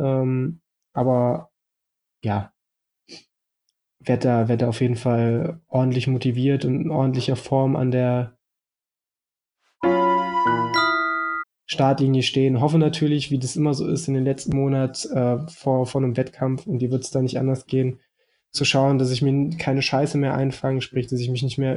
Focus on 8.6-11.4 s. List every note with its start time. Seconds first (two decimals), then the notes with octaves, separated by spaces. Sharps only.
9.83 F#3 C#4 F4 C#5 B5
10.45 A#2 E3 F#6
10.74 E4 D#6 F6 B6